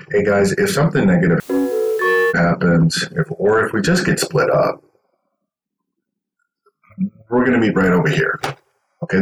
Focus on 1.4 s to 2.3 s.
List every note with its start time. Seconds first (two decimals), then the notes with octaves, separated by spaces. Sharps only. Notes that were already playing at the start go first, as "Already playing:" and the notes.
1.49 C#4 F#4 B4
1.71 A4
1.99 F#4 A#4 C#6 A6